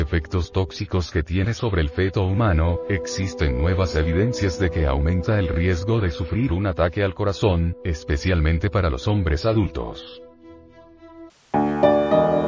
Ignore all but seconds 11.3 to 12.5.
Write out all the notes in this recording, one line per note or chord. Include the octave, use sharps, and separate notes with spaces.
D2
D2 D5
E1 D#5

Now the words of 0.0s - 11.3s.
efectos tóxicos que tiene sobre el feto humano, existen nuevas evidencias de que aumenta el riesgo de sufrir un ataque al corazón, especialmente para los hombres adultos.